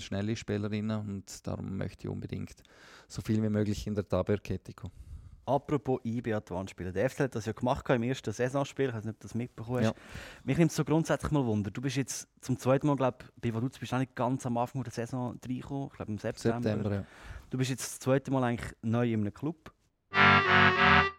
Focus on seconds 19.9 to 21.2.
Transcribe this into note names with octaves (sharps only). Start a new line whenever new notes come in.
G2 D3 G3 A#3 G4
G2 D3 F#3 A#3 F#4
E2 D3 F#3 A#3 G4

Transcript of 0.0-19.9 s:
schnelle Spielerinnen und darum möchte ich unbedingt so viel wie möglich in der Tabelkette kommen. Apropos IB Advanced spielen. Der FC hat das ja gemacht im ersten Saisonspiel. Ich weiß nicht, ob du das mitbekommen hast. Ja. Mich nimmt es so grundsätzlich mal Wunder. Du bist jetzt zum zweiten Mal, glaube ich, bei Vaduz bist du nicht ganz am Anfang der Saison reingekommen. Ich glaube im September. September ja. Du bist jetzt das zweite Mal eigentlich neu in einem Club,